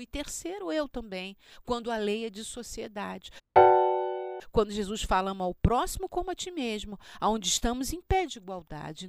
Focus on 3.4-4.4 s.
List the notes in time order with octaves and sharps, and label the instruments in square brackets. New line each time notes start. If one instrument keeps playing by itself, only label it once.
[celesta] F#4 B4 D5 G5 [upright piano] F#5 A5